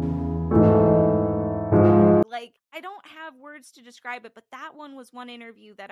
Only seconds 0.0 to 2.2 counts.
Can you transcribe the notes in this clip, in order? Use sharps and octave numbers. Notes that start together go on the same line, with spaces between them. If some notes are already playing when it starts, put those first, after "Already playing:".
Already playing: E2 C#3
G#2 E3 A3
G#2 F3 G#3